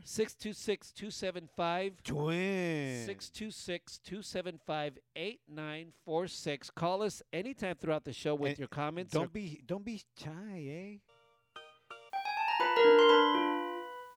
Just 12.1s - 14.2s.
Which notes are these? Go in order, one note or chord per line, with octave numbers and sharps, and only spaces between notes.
G5
G#5
A5
A#5
F4 B4 B5
A#4 A#5
D4
C6
D4 B4 B5
F4